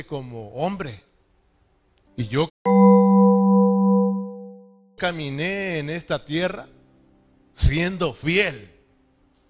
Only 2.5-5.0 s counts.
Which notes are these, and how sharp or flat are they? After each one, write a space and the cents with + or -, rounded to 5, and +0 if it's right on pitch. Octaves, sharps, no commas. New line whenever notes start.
G3 -10 B4 -20 B5 +0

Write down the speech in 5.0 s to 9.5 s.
caminé en esta tierra siendo fiel.